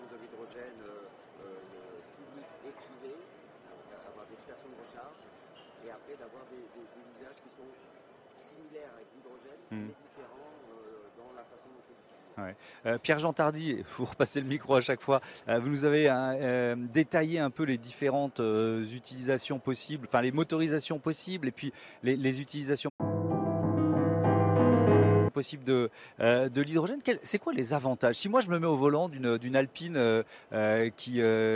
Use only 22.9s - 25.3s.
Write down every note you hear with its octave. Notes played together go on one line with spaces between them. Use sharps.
G#2 E3 E4
E4
G#2 E3 G4
E4
G#2 E3 E4
D#4
G#2 E3
G#2 E3 G4
G4
G#2 E3 B3
A#3
G#2 E3 G#3
G#3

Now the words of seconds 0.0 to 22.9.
de l'hydrogène public et privé, des stations de recharge et après d'avoir des, usages qui sont similaires avec l'hydrogène, hmm. mais différents euh, dans la façon dont on l'utilise. Euh, Pierre-Jean Tardy, vous repassez le micro à chaque fois, euh, vous nous avez détaillé un peu les différentes utilisations possibles, enfin les motorisations possibles et puis les, utilisations